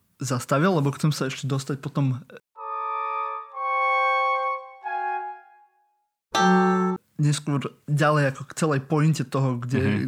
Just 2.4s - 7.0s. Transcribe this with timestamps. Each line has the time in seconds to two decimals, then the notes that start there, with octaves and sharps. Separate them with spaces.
2.58 A4 C#5 A5 A#5 D6 D#6
3.54 C5 G5 C#6
4.84 F#4 F5 G5 G#5
6.35 F#3 G4 A4